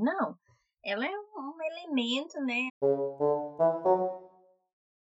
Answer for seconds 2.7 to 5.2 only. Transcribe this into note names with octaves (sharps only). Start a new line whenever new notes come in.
C#3
D3
E3
F#3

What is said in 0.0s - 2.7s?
Não ela é um elemento, né?